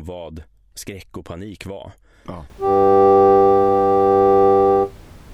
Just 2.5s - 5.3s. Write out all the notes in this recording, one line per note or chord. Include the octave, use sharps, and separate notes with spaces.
G2 G4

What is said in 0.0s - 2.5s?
vad skräck och panik var. Ja.